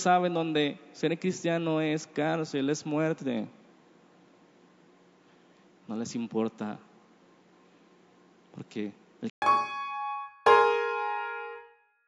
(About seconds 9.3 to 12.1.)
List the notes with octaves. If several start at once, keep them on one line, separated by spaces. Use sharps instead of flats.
G#5 C#6
G#4 A#4 G#5 A#5 C6